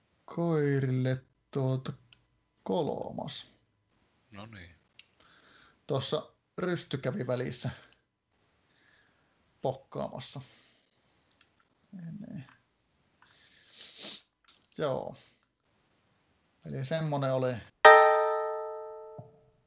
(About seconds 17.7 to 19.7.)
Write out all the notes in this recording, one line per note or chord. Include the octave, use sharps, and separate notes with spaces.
A4 D#5 G5 A#5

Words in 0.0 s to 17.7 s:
koirille tuota kolmas. No niin. Tuossa rysty kävi välissä pokkaamassa. Niin. Joo. Eli semmoinen oli,